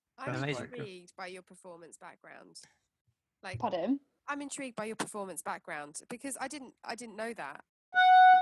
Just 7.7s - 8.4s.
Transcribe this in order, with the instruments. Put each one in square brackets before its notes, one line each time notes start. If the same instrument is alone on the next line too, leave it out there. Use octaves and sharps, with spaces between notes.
[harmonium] F#5